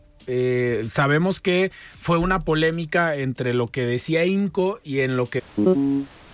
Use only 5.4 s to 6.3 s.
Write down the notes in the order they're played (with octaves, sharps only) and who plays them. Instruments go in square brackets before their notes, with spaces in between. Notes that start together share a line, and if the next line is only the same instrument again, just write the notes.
[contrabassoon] G#2
F#3
C#3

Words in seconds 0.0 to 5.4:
eh, sabemos que fue una polémica entre lo que decía INCO y en lo que